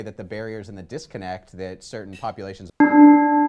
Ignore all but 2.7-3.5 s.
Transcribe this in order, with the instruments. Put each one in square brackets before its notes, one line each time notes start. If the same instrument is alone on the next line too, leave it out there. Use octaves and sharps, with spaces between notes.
[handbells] D4